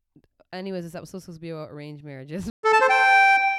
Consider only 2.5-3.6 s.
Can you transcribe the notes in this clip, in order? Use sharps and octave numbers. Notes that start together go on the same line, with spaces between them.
A4
A5
C5
G5